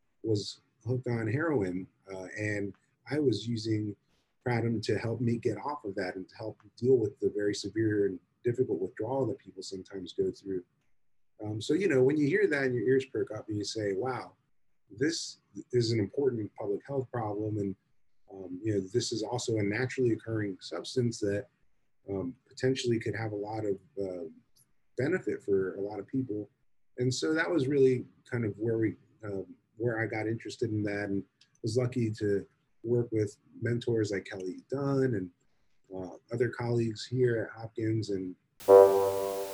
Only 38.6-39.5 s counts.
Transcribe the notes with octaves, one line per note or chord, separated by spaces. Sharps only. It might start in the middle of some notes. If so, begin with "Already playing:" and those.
G2